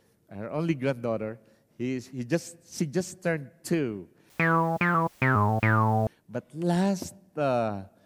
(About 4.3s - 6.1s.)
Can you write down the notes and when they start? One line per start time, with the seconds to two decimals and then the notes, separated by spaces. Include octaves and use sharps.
4.40 E3
4.81 F3
4.94 E3
5.22 C3
5.35 G#2
5.48 A2
5.63 A2